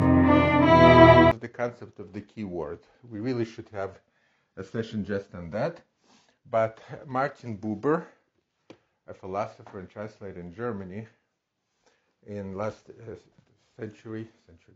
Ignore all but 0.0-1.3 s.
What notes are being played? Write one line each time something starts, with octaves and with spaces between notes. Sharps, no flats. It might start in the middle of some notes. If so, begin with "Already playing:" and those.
Already playing: F2 C3 D#3
D4
E2 B2 E4